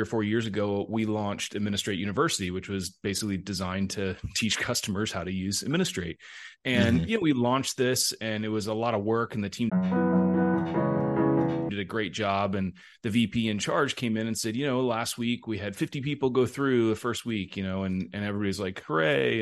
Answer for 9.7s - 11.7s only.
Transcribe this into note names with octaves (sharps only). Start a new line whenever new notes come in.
F#2
E3 B3
F#2
E3 B3
E2
C#3 E3 G#3 C#4
E2
C#3 E3 G#3 C#4
E2